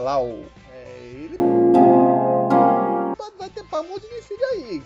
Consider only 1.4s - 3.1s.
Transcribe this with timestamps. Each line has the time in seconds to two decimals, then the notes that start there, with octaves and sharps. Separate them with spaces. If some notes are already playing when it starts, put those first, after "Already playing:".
Already playing: A#2 F3 G#3 C#4
1.74 C3 F3 G#3
2.50 G3 A#3 C#4 F4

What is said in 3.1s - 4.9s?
vai ter pra um monte de filho aí.